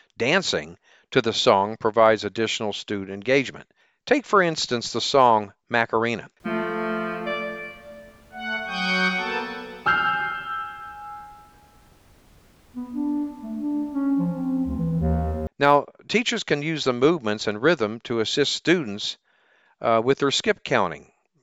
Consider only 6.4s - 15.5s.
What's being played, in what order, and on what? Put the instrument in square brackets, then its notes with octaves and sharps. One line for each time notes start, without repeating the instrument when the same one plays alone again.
[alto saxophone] F3 [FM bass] A3
[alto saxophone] D5
[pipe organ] A3 F#5
F#3 F#5 G5 C#6 D#6 G6
A#3 B3 A4 A5
[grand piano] G#5 E6 F6 G6 C7
[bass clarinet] B3
D4
A3
D4
C#4
F3
C4
D2
E3
D#2